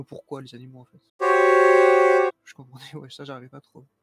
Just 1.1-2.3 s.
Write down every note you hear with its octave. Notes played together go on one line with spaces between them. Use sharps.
F#4 G4 C5 C#5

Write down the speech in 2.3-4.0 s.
Je comprenais, ouais, ça j'arrivais pas trop.